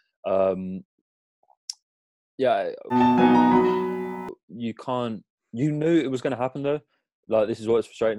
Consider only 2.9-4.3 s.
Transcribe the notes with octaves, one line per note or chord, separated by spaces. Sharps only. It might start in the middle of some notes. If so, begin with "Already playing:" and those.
Already playing: B2 A5
A5
F#3 B3 D#4 G#5
A#5
F#3 B5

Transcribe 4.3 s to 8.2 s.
you can't. You knew it was going to happen though. Like this is what's frustrating.